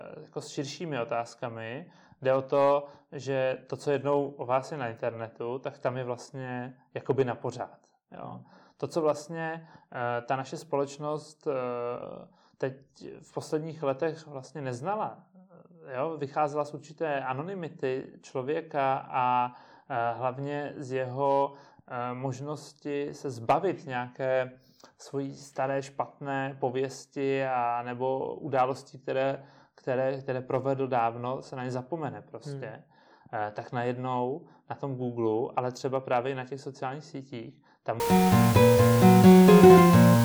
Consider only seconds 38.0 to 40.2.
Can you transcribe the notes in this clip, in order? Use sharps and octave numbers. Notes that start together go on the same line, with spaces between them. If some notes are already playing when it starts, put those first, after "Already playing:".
Already playing: A#4
F#3
A#2
A#2 B4
A#2
F#3
F#3
F3 G#4
F#4
F3
F4
A#2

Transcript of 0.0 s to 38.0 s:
jako s širšími otázkami. Jde o to, že to, co jednou o vás je na internetu, tak tam je vlastně jakoby na pořád. Jo. To, co vlastně eh, ta naše společnost teď v posledních letech vlastně neznala. Jo? Vycházela z určité anonymity člověka a hlavně z jeho možnosti se zbavit nějaké svojí staré špatné pověsti a nebo události, které, které, které provedl dávno, se na ně zapomene prostě. Hmm. Eh, tak najednou na tom Google, ale třeba právě i na těch sociálních sítích, tam